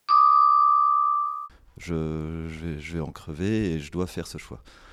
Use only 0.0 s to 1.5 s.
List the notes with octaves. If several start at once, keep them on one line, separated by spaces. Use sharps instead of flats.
D6 D#6